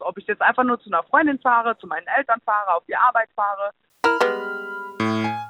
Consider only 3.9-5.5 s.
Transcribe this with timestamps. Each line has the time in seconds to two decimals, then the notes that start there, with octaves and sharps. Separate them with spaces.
4.04 E4 A#4 B5 F6
4.20 G3 G#3 B3
5.00 A2
5.24 G#5